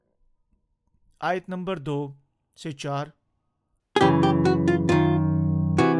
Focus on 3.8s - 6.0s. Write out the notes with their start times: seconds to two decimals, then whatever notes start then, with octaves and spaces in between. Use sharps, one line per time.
3.96 G#4
4.01 F#2 C#3 E3 G4
4.23 G4
4.45 F#4
4.68 F4
4.89 F#2 D#3 F4
5.78 C3 E3 F#4